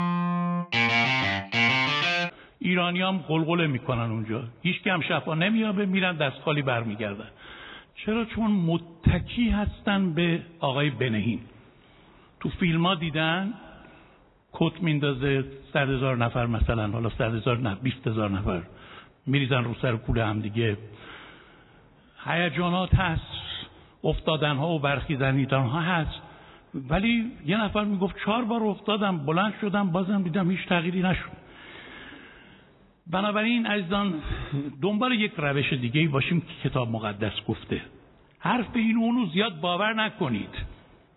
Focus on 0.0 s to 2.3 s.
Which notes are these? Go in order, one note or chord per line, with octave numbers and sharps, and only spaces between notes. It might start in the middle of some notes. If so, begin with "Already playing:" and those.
Already playing: F3
A#2
A#2
C3
G2
A#2
C3
D3
F3